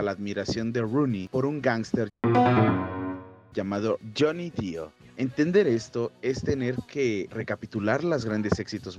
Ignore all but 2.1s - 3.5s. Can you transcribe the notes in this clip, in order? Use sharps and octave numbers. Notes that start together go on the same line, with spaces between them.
A#2
B3
B2
A2
F#2